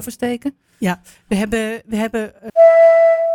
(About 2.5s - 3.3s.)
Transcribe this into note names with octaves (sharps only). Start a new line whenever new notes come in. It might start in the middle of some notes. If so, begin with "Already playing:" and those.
E5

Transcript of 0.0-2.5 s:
oversteken. We hebben, we hebben